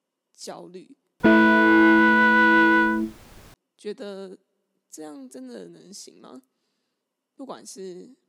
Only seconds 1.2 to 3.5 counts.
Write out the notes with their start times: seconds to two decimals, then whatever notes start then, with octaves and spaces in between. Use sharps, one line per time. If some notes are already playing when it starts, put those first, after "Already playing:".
1.24 A3 E4 B4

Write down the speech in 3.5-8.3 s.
觉得这样真的能行吗？不管是。